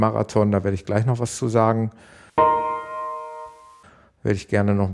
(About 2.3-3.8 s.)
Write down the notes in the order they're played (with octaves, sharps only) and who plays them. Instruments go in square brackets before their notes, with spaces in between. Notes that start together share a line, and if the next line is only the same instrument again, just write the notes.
[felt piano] A#4 D#5 A#5 C6